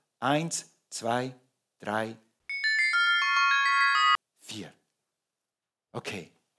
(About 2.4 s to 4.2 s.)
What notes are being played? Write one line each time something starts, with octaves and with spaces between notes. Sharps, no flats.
C#7
A6
C7
F6
F6
C#6
C#6
G#6
B6
B6
D#6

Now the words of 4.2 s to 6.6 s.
vier. Okay,